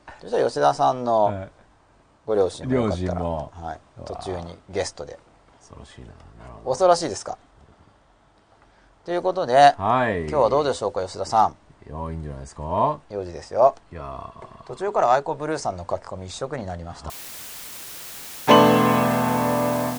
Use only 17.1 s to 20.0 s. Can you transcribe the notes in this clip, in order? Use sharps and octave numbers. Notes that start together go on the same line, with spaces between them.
E1 A3 D4 B4 C6 F#7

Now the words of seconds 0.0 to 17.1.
そしたら吉田さんのはい。ご両親もよかったら、両親も。はい、途中にゲストで恐ろしいな。なるほ恐ろしいですか？ということで、どはい。今日はどうでしょうか吉田さん。いやいいんじゃないですか？4時ですよ。いや途中からアイコブルーさんの書き込み一色になりました。